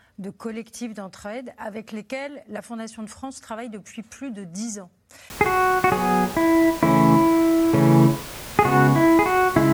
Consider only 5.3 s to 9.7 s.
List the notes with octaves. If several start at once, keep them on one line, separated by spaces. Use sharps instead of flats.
G#4
F#4
F#4
F#3 B3 G#4
E4
C#3 E3 A3 C#4 E4
C#3 E3 A3 C#4
G#4
C#3 G#3 B3 F#4
E4
G#4
F#4
C#3 G#3 E4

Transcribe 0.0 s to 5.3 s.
de collectifs d'entraide avec lesquels la Fondation de France travaille depuis plus de dix ans.